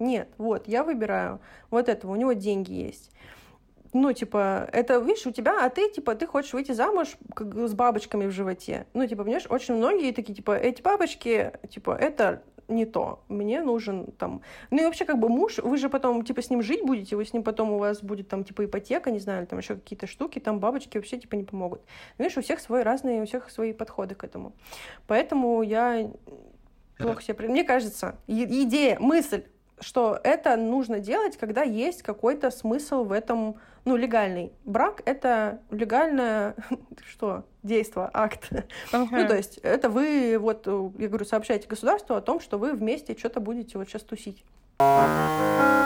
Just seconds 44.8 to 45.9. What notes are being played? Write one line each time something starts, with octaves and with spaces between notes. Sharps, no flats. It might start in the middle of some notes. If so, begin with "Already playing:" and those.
Already playing: C#3
D#2
D#3
G#2
C#4